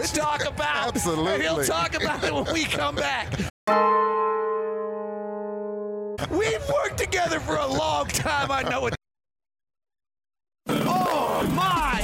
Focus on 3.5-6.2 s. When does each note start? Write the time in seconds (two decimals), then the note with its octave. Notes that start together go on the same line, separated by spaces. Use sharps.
3.67 G#3 A4 C6